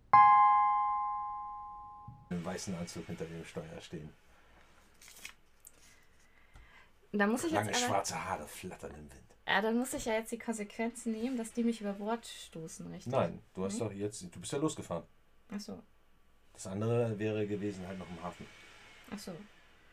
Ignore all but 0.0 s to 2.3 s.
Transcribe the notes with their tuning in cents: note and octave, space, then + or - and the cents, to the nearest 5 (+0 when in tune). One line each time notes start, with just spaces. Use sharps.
G#5 +0 C6 +0